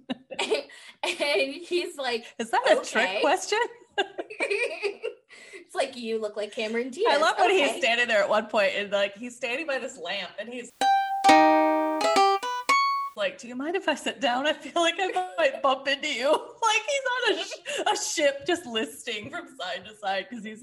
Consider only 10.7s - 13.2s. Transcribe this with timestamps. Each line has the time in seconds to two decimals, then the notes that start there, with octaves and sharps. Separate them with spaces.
10.81 G5
11.24 D#4 G4
12.01 G#4 E5
12.16 G4
12.43 B4
12.69 C#6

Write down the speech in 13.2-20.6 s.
like, "Do you mind if I sit down? I feel like I might bump into you." Like he's on a, sh- a ship just listing from side to side because he's